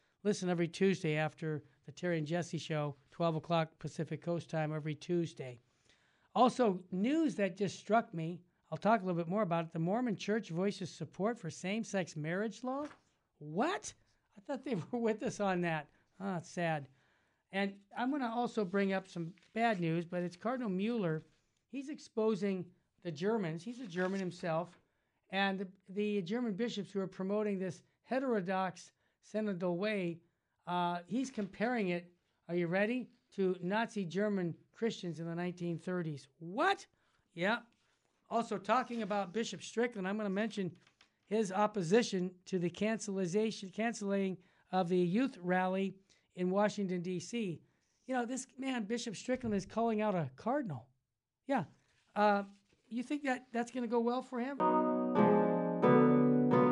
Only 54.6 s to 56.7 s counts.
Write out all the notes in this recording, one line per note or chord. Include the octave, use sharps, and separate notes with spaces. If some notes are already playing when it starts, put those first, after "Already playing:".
Already playing: F#3 B3 D#4
F3 G#3 D4
D3 F#3 B3
F#3 B3 F4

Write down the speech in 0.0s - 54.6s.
listen every Tuesday after the Terry and Jesse show, 12 o'clock Pacific Coast time every Tuesday. Also, news that just struck me. I'll talk a little bit more about it. The Mormon Church voices support for same sex marriage law. What? I thought they were with us on that. Ah, oh, sad. And I'm going to also bring up some bad news, but it's Cardinal Mueller. He's exposing the Germans. He's a German himself and the, the German bishops who are promoting this heterodox synodal way, uh, he's comparing it, are you ready, to Nazi German Christians in the 1930s. What? Yeah. Also, talking about Bishop Strickland, I'm going to mention his opposition to the cancellation, canceling of the youth rally in Washington, D.C. You know, this man, Bishop Strickland, is calling out a cardinal. Yeah. Uh, you think that that's going to go well for him?